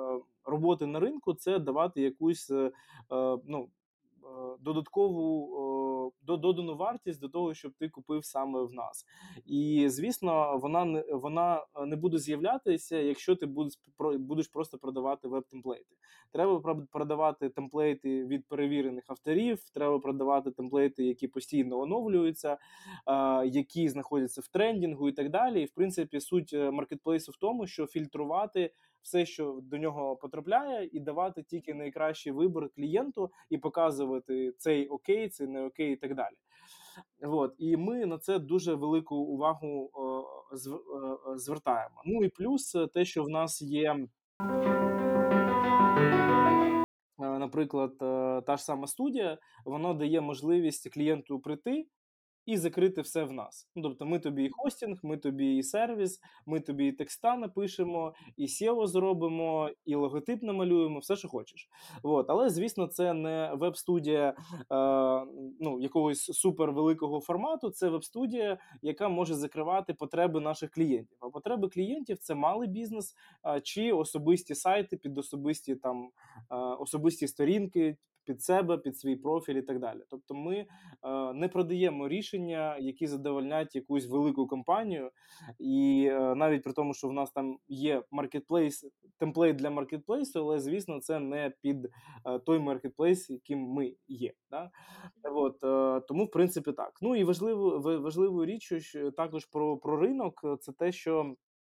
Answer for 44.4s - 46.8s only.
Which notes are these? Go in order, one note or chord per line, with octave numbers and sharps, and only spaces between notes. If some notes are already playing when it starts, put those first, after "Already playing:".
Already playing: G3
C4
G3
G3
C4
G3
G3
B3
B3
G3
D3
F#4
B3
E4
E4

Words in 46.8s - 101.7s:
Наприклад, е, та ж сама студія, воно дає можливість клієнту прийти, і закрити все в нас. Ну, Тобто, ми тобі і хостінг, ми тобі і сервіс, ми тобі і текста напишемо, і SEO зробимо, і логотип намалюємо, все, що хочеш. От. Але, звісно, це не веб-студія е, ну, якогось супервеликого формату, це веб-студія, яка може закривати потреби наших клієнтів. А потреби клієнтів це малий бізнес е, чи особисті сайти під особисті там е, особисті сторінки під себе, під свій профіль і так далі. Тобто, ми е, не продаємо рішення, які задовольнять якусь велику компанію, і е, навіть при тому, що в нас там є маркетплейс, template для маркетплейсу, але звісно, це не під е, той маркетплейс, яким ми є. Да? От, е, Тому, в принципі, так. Ну і важливо, важливою річчю що також про, про ринок, це те, що.